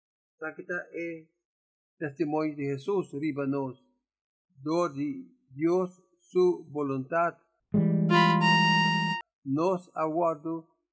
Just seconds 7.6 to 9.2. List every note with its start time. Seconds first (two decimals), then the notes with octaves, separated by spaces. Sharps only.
7.74 E3 G3 G#3
8.10 F4 B5
8.42 A#5